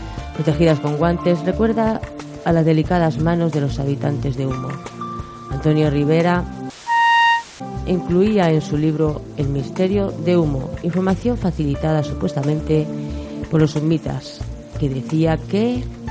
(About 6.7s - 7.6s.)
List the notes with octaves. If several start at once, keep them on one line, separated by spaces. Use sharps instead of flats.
A#5